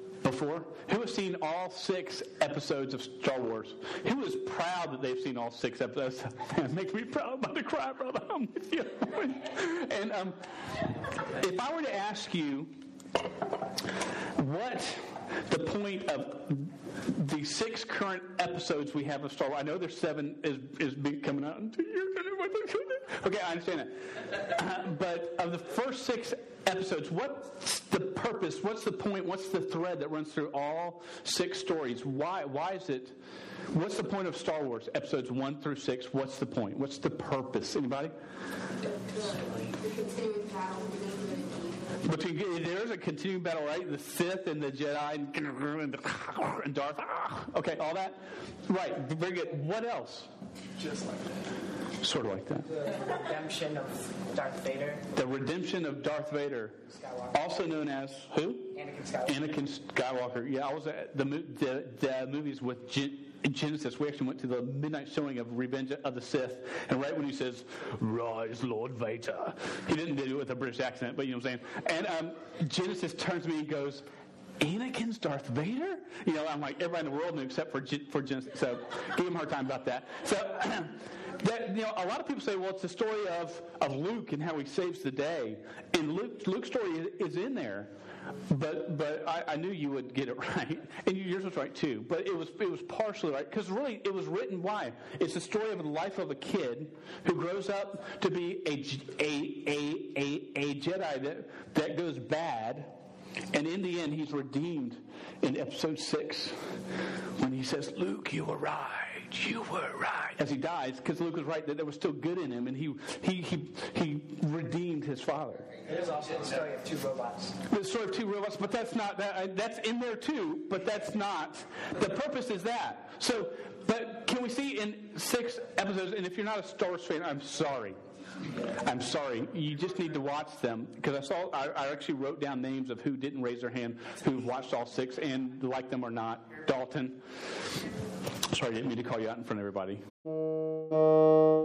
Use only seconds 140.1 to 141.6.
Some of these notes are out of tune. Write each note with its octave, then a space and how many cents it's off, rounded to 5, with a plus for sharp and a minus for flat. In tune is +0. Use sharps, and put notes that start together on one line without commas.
D#3 +25
D#3 +10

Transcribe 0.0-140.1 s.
Before? Who has seen all six episodes of Star Wars? Who is proud that they've seen all six episodes? it makes me proud. I'm about to cry, brother. I'm with you. and um, if I were to ask you what the point of the six current episodes we have of Star Wars. I know there's seven is is coming out. in two years. Okay, I understand that. Uh, but of the first six episodes, what's the purpose? What's the point? What's the thread that runs through all six stories? Why? Why is it? What's the point of Star Wars episodes one through six? What's the point? What's the purpose? Anybody? The continuing battle between there's a continuing battle, right? The Sith and the Jedi and, and Darth. Ah, okay, all that. Right. Very good. What else? Just like that. Sort of like that. The redemption of Darth Vader. The redemption of Darth Vader. Skywalker. Also known as who? Anakin Skywalker. Anakin Skywalker. Yeah, I was at the the, the movies with Genesis. We actually went to the midnight showing of Revenge of the Sith, and right when he says, "Rise, Lord Vader," he didn't do it with a British accent, but you know what I'm saying. And um, Genesis turns to me and goes. Anakin's Darth Vader? You know, I'm like, everybody in the world knew except for, for Genesis. So, give him a hard time about that. So, that, you know, a lot of people say, well, it's the story of, of Luke and how he saves the day. And Luke, Luke's story is in there. But but I, I knew you would get it right, and yours was right too. But it was it was partially right because really it was written. Why? It's the story of the life of a kid who grows up to be a a a a, a Jedi that that goes bad and in the end, he's redeemed in episode six when he says, Luke, you were right. You were right. As he dies, because Luke was right that there was still good in him, and he, he, he, he redeemed his father. It is also the story of two robots. The story of two robots, but that's not, that, uh, that's in there too, but that's not. The purpose is that. So, but can we see in six episodes, and if you're not a Star Wars fan, I'm sorry. I'm sorry. You just need to watch them because I saw. I, I, actually wrote down names of who didn't raise their hand, who watched all six and like them or not. Dalton. Sorry, I didn't mean to call you out in front of everybody.